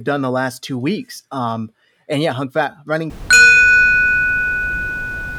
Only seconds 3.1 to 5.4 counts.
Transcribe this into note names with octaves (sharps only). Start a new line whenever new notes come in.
F#6 D#7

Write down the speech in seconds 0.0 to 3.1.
done the last two weeks. Um, and yeah, Hunk Fat running